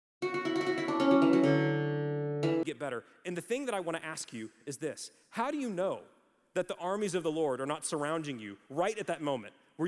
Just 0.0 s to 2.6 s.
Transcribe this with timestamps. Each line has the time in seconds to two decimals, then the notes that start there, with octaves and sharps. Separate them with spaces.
0.22 F#4
0.34 F#4
0.45 E4
0.56 F#4
0.61 E4
0.66 F#4
0.78 E4
0.88 D4
1.00 C#4
1.11 F#3
1.22 E3
1.33 F#3
1.44 D3
2.43 E3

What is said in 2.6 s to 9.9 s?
get better. And the thing that I want to ask you is this How do you know that the armies of the Lord are not surrounding you right at that moment where